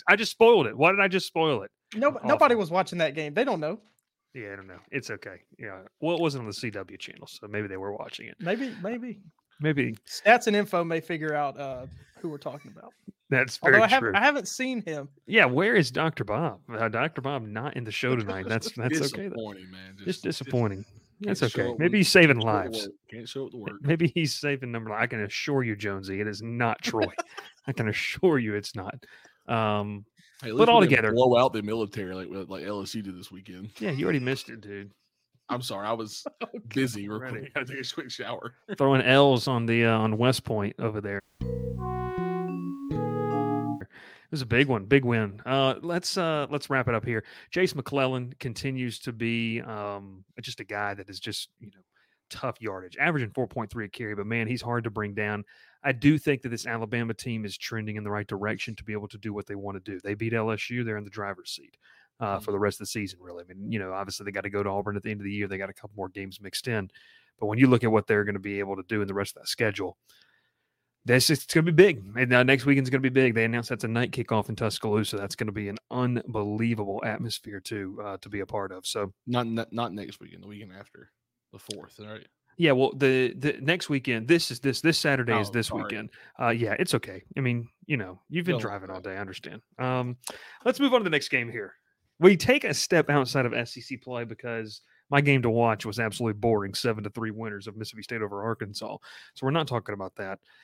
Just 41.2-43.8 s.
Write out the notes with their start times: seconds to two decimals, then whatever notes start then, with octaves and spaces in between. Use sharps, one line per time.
41.41 B1 A#4 B4
41.79 F#4 C6
42.18 F3
42.48 C#4
42.91 A#2 D#3 G#4 A4 B4 G#5
43.31 D4 F5 G#5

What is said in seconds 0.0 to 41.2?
I just spoiled it. Why did I just spoil it? No, nobody was watching that game. They don't know. Yeah, I don't know. It's okay. Yeah. Well, it wasn't on the CW channel, so maybe they were watching it. Maybe, maybe. Maybe. Stats and info may figure out uh, who we're talking about. That's very Although I true. Have, I haven't seen him. Yeah, where is Dr. Bob? Uh, Dr. Bob not in the show tonight. That's that's okay. Disappointing, man. Just, just disappointing. Just, that's okay. Maybe he's saving lives. Can't show it the work. Maybe he's saving number. I can assure you, Jonesy, it is not Troy. I can assure you, it's not. Um, Hey, at But least we all together- blow out the military like like LSU did this weekend. yeah, you already missed it, dude. I'm sorry, I was busy. Real Ready. I had to take a quick shower. Throwing L's on the uh, on West Point over there.